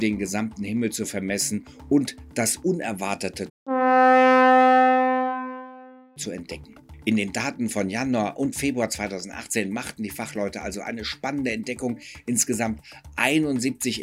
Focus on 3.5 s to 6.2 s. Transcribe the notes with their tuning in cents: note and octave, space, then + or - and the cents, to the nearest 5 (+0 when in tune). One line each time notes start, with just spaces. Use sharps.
C4 -35